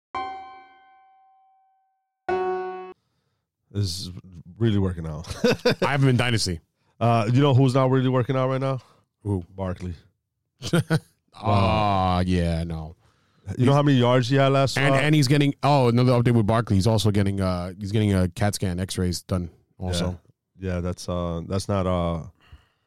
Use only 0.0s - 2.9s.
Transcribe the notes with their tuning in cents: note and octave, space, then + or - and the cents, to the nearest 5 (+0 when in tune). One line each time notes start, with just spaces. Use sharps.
G5 -40 C6 +0
F#3 +0 F#4 +0